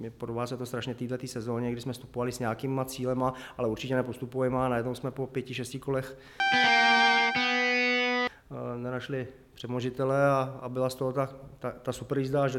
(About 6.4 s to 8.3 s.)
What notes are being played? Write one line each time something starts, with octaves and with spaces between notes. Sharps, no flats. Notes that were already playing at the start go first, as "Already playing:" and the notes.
Already playing: G5
B3
A#3
B3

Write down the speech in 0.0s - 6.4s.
podobá se to strašně této sezóně, kdy jsme vstupovali s nějakýma cílema, ale určitě nepostupujeme a najednou jsme po pěti, šesti kolech